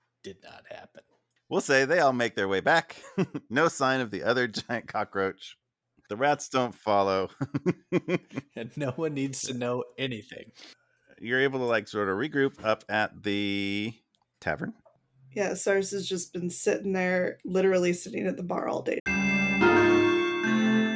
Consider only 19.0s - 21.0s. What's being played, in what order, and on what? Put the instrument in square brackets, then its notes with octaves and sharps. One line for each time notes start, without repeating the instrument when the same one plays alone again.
[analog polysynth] C#2 G3 [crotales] G6 C7 E7
[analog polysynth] G#2 A4 [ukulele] D#4 F4
[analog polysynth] C#6 [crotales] G6
[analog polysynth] C3 A3 [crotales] G6 A6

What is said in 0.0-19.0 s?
did not happen. We'll say they all make their way back. no sign of the other giant cockroach. The rats don't follow. And no one needs to know anything. You're able to like sort of regroup up at the tavern. Yeah, Sars has just been sitting there, literally sitting at the bar all day.